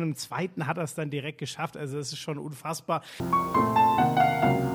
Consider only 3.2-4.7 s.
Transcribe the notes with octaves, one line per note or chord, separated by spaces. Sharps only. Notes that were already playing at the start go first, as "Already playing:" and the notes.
Already playing: C2 C3 F3
C#6
A#2 A3 C4 C6
A5
C3 D#3 A#3 D#4 F#5
F#5
F5
C#2 C3 F#3 A#3 F5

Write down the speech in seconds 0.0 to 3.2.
Im zweiten hat er es dann direkt geschafft. Also das ist schon unfassbar.